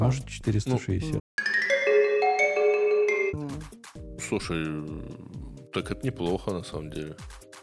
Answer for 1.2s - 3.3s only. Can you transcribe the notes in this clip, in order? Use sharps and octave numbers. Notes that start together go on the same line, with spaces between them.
G#6
A6
A#6
B6
C#5 C7
G#4
G#4
F#5
D5 C#7
G#4
G#4
G#4
G4 C7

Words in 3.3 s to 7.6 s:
Ну, слушай, так это неплохо, на самом деле.